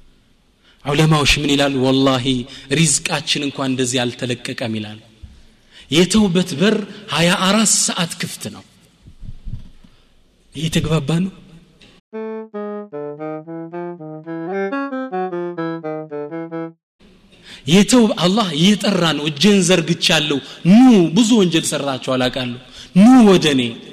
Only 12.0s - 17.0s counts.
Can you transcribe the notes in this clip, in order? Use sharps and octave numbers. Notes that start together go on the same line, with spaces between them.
A3
G#3
D3
D#3
E3
F3
D#3
E3
F#3
G3
C#4
C4
F#3
F3
E3
D#3
D3
E3
E3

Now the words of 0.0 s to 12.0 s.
ዑለማዎች ምን ይላሉ? ወላሂ ሪዝቃችን እንኳን እንደዚህ አልተለቀቀም ይላሉ። የተውበት በር 24 ሰዓት ክፍት ነው። ይህ ተግባባ ነው?